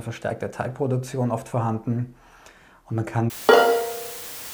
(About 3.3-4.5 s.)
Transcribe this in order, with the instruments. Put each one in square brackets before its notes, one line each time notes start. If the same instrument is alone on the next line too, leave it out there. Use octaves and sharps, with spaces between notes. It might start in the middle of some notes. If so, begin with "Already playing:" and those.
[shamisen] A#4 B4 F5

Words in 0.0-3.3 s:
verstärkte Teigproduktion oft vorhanden. Und man kann